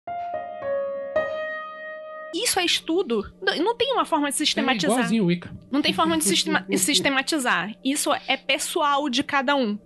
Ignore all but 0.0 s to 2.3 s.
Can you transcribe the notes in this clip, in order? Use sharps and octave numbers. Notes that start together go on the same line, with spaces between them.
F5
D#5
C#5
D#5